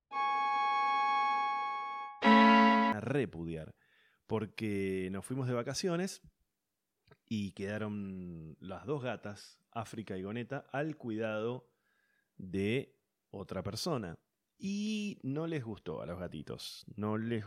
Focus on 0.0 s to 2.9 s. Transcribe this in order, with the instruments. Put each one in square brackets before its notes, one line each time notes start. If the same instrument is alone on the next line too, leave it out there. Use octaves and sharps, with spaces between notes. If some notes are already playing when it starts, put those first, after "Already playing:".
[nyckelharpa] G#5 C#6
[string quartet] A3 C#4 [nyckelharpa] F5 B5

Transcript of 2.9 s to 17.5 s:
a repudiar. Porque nos fuimos de vacaciones y quedaron las dos gatas, África y Goneta, al cuidado de otra persona. Y no les gustó a los gatitos, no les